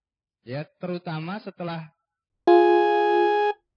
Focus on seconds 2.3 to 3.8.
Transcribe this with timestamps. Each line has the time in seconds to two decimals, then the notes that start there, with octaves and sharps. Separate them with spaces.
2.47 F4 G#4 G#5